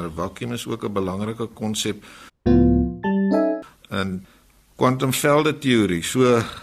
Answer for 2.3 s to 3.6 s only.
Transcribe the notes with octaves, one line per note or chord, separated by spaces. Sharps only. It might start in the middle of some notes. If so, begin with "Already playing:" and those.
C#2 A2 F3 B3 F4
G3 A5 A6
C#4 D#4 A4 E5 G#5